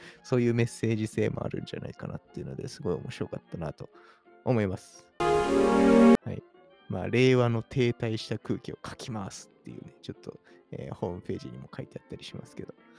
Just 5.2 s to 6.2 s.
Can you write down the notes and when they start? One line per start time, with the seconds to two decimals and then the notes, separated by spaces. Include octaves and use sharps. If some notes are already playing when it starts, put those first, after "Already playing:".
Already playing: D#3 F4 G#4
5.47 G3 A#3 C#4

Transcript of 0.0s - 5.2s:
そういうメッセージ性もあるんじゃないかなっていうのですごい面白かったなと思います。